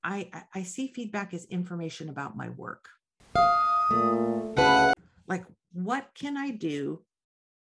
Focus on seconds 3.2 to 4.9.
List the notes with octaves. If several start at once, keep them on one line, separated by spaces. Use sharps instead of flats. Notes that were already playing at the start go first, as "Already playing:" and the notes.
F5 D#6
A#2 A3
D2 C#3 E4 B4 F#5 A5